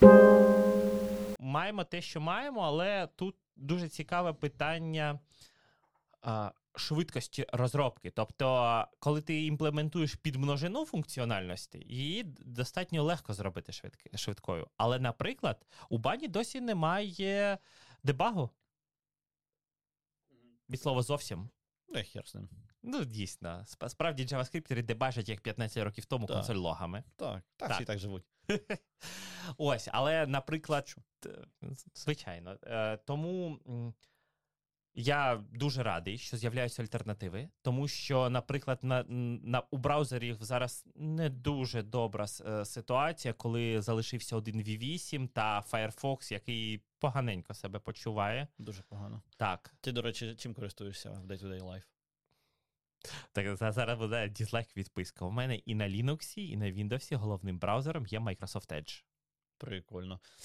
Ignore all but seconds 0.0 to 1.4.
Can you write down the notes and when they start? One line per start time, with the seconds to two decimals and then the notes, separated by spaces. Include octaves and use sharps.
0.02 G3 G#3 G#4 C5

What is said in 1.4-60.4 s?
маємо те, що маємо, але тут дуже цікаве питання е, швидкості розробки. Тобто, коли ти імплементуєш підмножину функціональності, її достатньо легко зробити швидки, швидкою. Але, наприклад, у бані досі немає дебагу. Від слова зовсім. Ну, хер з ним. Ну, дійсно. Справді, JavaScript дебажать як 15 років тому Так. консоль логами. Так, так, Так. всі так живуть. Ось, але, наприклад, звичайно. Е, Тому я дуже радий, що з'являються альтернативи, тому що, наприклад, на, на у браузерів зараз не дуже добра е, ситуація, коли залишився один V8 та Firefox, який поганенько себе почуває. Дуже погано. Так. Ти, до речі, чим користуєшся в day-to-day life? Так, зараз буде дізлайк відписка. У мене і на Linux, і на Windows головним браузером є Microsoft Edge. Прикольно.